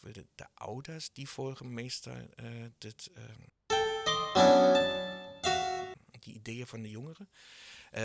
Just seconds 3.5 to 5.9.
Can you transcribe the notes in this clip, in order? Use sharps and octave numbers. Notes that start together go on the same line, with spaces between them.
A4 G5
D#5 C6 D6
F#3 B3 C#4 D4 E4
A5
F#4 E5 F5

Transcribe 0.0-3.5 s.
wilde de ouders, die volgen meestal uh, dit, uh,